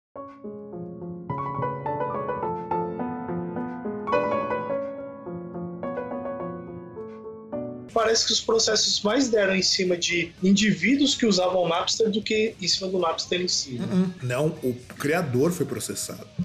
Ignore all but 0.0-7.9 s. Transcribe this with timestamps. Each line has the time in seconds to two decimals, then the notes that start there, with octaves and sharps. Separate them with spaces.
0.16 C#4 C#5 C#6
0.44 G#3
0.73 F3
1.01 F3
1.30 C#3 B5
1.38 C#6
1.46 B5
1.55 C#6
1.58 C#3 B4 B5
1.86 D4 A4 A5
2.00 B4 B5
2.10 D6
2.14 G#3 C#5 C#6
2.28 B4 B5
2.42 F3 A4 A5
2.71 F3 A4 A5
2.99 B3
3.28 F3
3.56 B3
3.85 G#3
4.07 C#6
4.12 D4 B4 B5
4.23 B5
4.31 C#5 C#6
4.41 D4
4.50 B4 B5
4.69 C#4 C#5
4.98 C#4
5.26 F3
5.54 F3
5.83 B3 C#5
5.97 B4
6.11 B3 C#5
6.25 C#5
6.39 F3 C#5
6.67 F3
6.96 A3
7.24 A3
7.52 B2 D4 D5